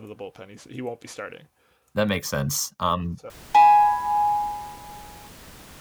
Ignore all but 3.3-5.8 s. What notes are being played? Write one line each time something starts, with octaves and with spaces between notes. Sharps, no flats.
G#5 B5